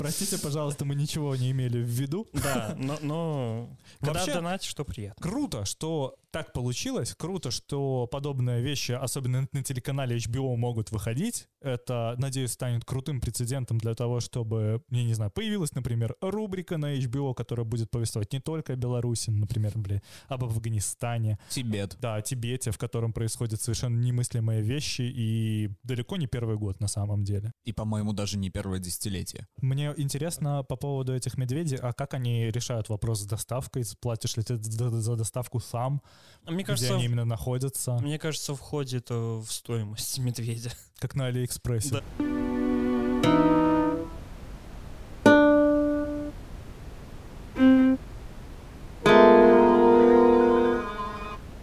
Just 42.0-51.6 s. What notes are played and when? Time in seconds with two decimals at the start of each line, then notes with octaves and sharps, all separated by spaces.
42.20 B3 D4 F#4
43.23 E3 D#4
45.26 D4
47.57 C4
49.06 G#3 A3 B3 F4 A#4